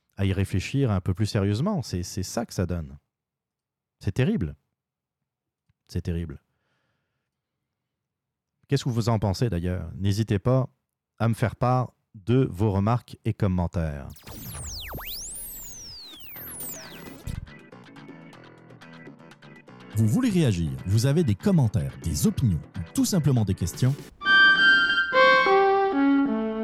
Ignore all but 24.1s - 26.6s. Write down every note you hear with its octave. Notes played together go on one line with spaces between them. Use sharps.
D6 G6
F6 G6
C5 C#6
G4
C#4
A3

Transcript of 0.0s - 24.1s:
à y réfléchir un peu plus sérieusement. C'est ça que ça donne. C'est terrible. C'est terrible. Qu'est-ce que vous en pensez d'ailleurs? N'hésitez pas à me faire part de vos remarques et commentaires. Vous voulez réagir, vous avez des commentaires, des opinions ou tout simplement des questions,